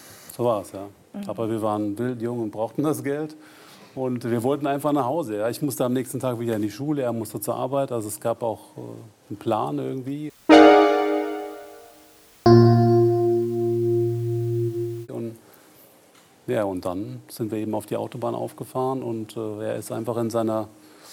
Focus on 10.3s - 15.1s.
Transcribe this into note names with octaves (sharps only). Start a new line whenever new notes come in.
D#4 G#4 A#4 D5 F5 F#5
A#2 F4